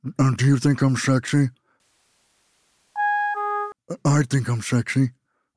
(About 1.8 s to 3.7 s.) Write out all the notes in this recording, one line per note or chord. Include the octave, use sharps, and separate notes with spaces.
G#5
G#4